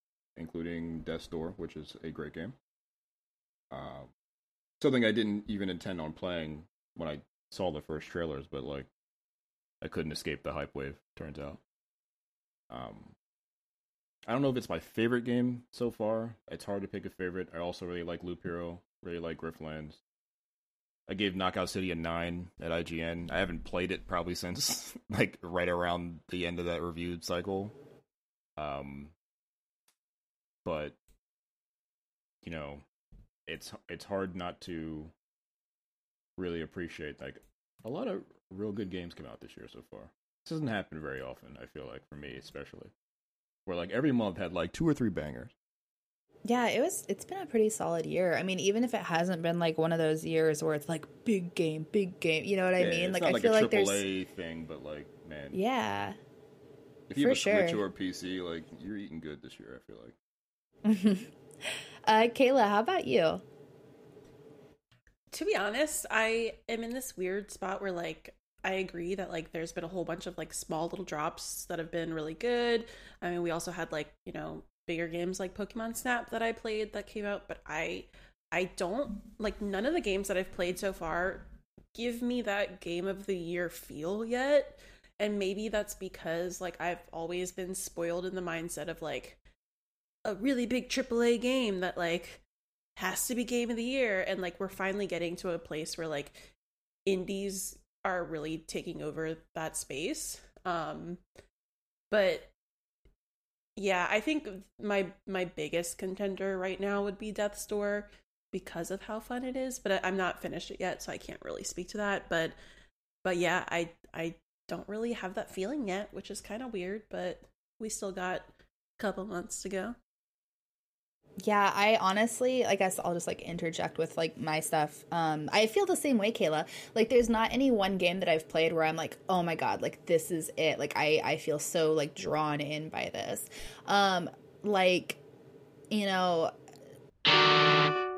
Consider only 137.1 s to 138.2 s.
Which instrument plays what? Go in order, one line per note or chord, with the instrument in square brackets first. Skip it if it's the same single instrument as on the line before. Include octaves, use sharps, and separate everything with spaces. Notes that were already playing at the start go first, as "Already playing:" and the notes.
[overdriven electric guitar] D3 D#3 [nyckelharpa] F#4 D5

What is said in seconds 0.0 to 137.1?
including Death's Door, which is a great game. Uh, something I didn't even intend on playing when I saw the first trailers, but like I couldn't escape the hype wave. Turns out. Um, I don't know if it's my favorite game so far. It's hard to pick a favorite. I also really like Loop Hero, really like Griftlands. I gave Knockout City a nine at IGN. I haven't played it probably since like right around the end of that reviewed cycle. Um, but you know, it's it's hard not to really appreciate like a lot of real good games come out this year so far. This doesn't happen very often. I feel like for me, especially, where like every month had like two or three bangers. Yeah, it was. It's been a pretty solid year. I mean, even if it hasn't been like one of those years where it's like big game, big game. You know what I Yeah, mean? Like not I feel a like there's. AAA thing, but like man, Yeah. if you for have a Switch or a PC, like you're eating good this year. I feel like. uh, Kayla, how about you? to be honest, I am in this weird spot where like I agree that like there's been a whole bunch of like small little drops that have been really good. I mean, we also had like, you know, bigger games like Pokemon Snap that I played that came out, but I I don't like none of the games that I've played so far give me that game of the year feel yet. And maybe that's because like I've always been spoiled in the mindset of like a really big AAA game that like has to be game of the year and like we're finally getting to a place where like indies are really taking over that space. Um but yeah i think my my biggest contender right now would be death's door because of how fun it is but I, i'm not finished it yet so i can't really speak to that but but yeah i i don't really have that feeling yet which is kind of weird but we still got a couple months to go Yeah, I honestly, I guess I'll just like interject with like my stuff. Um, I feel the same way, Kayla. Like, there's not any one game that I've played where I'm like, oh my god, like this is it. Like, I I feel so like drawn in by this. Um, like, you know,